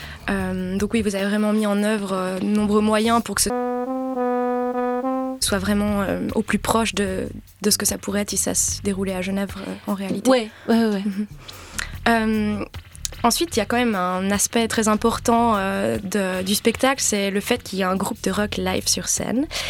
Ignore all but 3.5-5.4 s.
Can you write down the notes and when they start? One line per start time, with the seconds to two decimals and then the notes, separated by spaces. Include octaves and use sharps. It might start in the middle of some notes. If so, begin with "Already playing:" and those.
Already playing: B3
3.86 C4
4.15 B3
4.73 B3
5.03 C4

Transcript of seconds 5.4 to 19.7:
soit vraiment au plus proche de, de, ce que ça pourrait être si ça se déroulait à Genève en réalité. Oui, oui, oui. Ensuite, il y a quand même un aspect très important euh, du spectacle, c'est le fait qu'il y a un groupe de rock live sur scène.